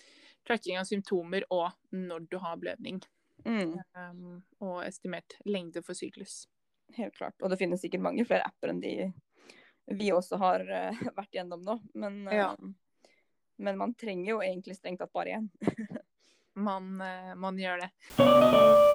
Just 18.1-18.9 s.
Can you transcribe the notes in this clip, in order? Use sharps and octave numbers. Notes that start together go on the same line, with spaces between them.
B2 C#5
D5
B2
D#5
A3 D5